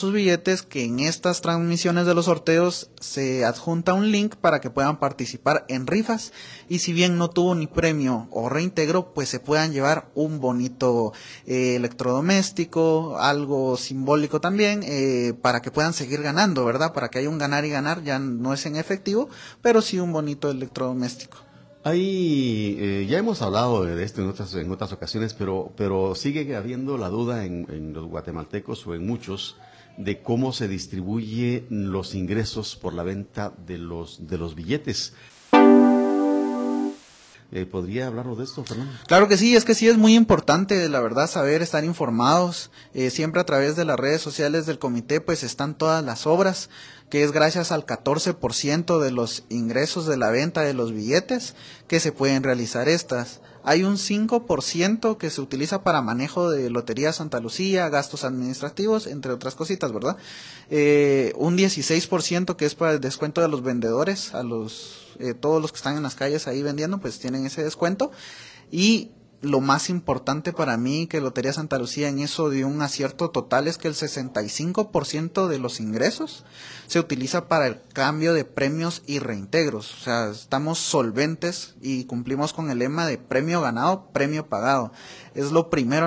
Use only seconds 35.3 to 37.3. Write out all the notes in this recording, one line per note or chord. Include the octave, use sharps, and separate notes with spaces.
B3 D4 G4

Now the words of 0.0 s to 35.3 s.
sus billetes que en estas transmisiones de los sorteos se adjunta un link para que puedan participar en rifas y si bien no tuvo ni premio o reintegro, pues se puedan llevar un bonito eh, electrodoméstico, algo simbólico también, eh, para que puedan seguir ganando, ¿verdad? Para que haya un ganar y ganar, ya no es en efectivo, pero sí un bonito electrodoméstico. Hay, eh, ya hemos hablado de esto en otras, en otras ocasiones, pero, pero sigue habiendo la duda en, en los guatemaltecos o en muchos de cómo se distribuye los ingresos por la venta de los, de los billetes.